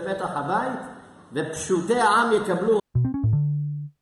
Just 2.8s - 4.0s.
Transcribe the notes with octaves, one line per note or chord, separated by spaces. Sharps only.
B2
C4
C#4
A2
D3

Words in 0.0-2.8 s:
בפתח הבית ופשוטי העם יקבלו